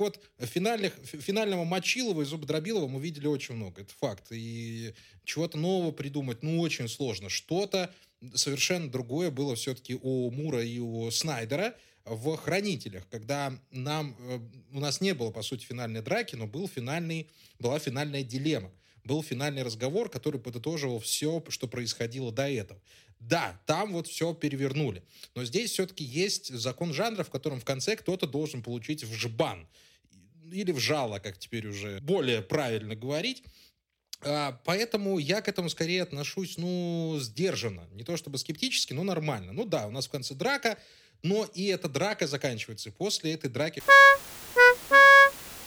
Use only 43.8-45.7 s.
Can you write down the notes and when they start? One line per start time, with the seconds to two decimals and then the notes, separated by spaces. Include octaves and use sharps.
43.89 C#5
44.58 B4
44.93 C#5